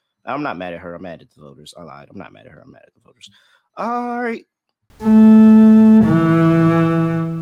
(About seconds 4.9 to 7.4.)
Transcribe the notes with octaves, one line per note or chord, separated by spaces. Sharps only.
A3
E3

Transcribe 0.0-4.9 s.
I'm not mad at her. I'm mad at the voters. I lied. I'm not mad at her. I'm mad at the voters. All right.